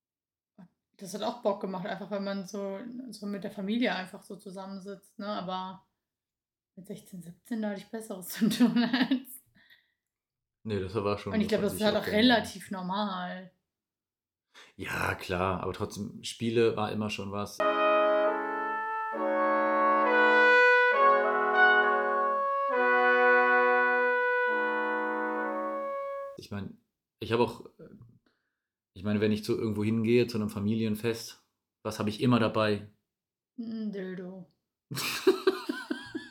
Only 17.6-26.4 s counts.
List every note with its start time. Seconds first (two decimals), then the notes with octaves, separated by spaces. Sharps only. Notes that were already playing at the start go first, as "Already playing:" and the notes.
Already playing: G#3 C#4 E4 D#5
18.25 A4
19.14 A3 D#4 F#4 C#5
20.03 B4
20.93 G#3 B3 F#4 C#5
21.22 E5
21.52 F#5
21.81 C#5
22.70 B3 F#4 B4
24.49 A3 D#4 F#4
25.38 C#5